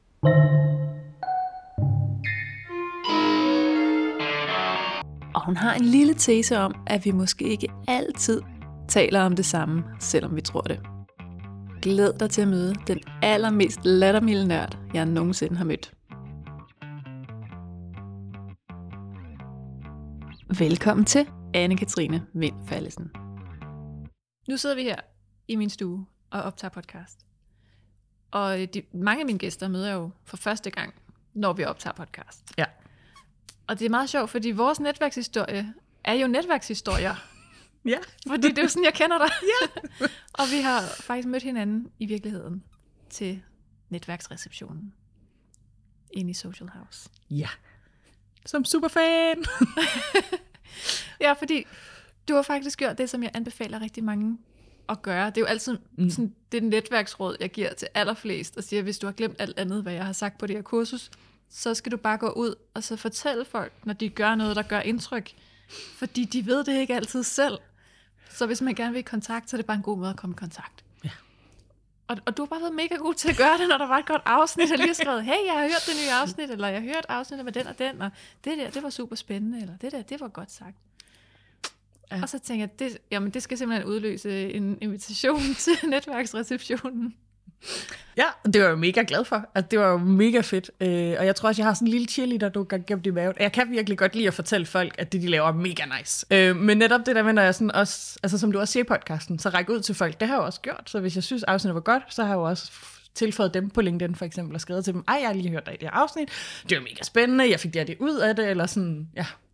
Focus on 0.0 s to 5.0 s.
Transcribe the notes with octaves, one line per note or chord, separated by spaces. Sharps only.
D3 D#3 C5 E5 A#6
D3
F#5
G#2 C#3
A6 A#6 C7 C#7 D#7
F4
G#3 D#4 A#4 B5
B3 C#5
A4 F5
D3
F#2 F#3
D5 A#5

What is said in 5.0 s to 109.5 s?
og hun har en lille tese om, at vi måske ikke altid taler om det samme, selvom vi tror det. Glæd dig til at møde den allermest lattermilde nørd, jeg nogensinde har mødt. Velkommen til Anne-Katrine Vind Fallesen. Nu sidder vi her i min stue og optager podcast. Og de, mange af mine gæster møder jeg jo for første gang, når vi optager podcast. Ja. Og det er meget sjovt, fordi vores netværkshistorie er jo netværkshistorier. Ja. Fordi det er jo sådan, jeg kender dig. Ja. og vi har faktisk mødt hinanden i virkeligheden til netværksreceptionen inde i Social House. Ja. Som superfan. Ja, fordi du har faktisk gjort det, som jeg anbefaler rigtig mange at gøre. Det er jo altid mm. sådan, det netværksråd, jeg giver til allerflest, og siger, hvis du har glemt alt andet, hvad jeg har sagt på det her kursus, så skal du bare gå ud og så fortælle folk, når de gør noget, der gør indtryk. Fordi de ved det ikke altid selv. Så hvis man gerne vil i kontakt, så er det bare en god måde at komme i kontakt. Ja. Og, og du har bare været mega god til at gøre det, når der var et godt afsnit, og lige har skrevet, hey, jeg har hørt det nye afsnit, eller jeg har hørt afsnittet med den og den, og det der, det var super spændende, eller det der, det var godt sagt. Ja. Og så tænker jeg, det, jamen, det skal simpelthen udløse en invitation til netværksreceptionen. Ja, det var jeg mega glad for. Altså, det var jo mega fedt. Øh, og jeg tror også, jeg har sådan en lille cheerleader, du kan gemt i maven. Jeg kan virkelig godt lide at fortælle folk, at det, de laver, er mega nice. Øh, men netop det der med, når jeg sådan også, altså som du også siger i podcasten, så række ud til folk, det har jeg jo også gjort. Så hvis jeg synes, afsnittet var godt, så har jeg jo også tilføjet dem på LinkedIn for eksempel, og skrevet til dem, ej, jeg har lige hørt dig i det her afsnit, det var mega spændende, jeg fik det, her det ud af det, eller sådan, ja,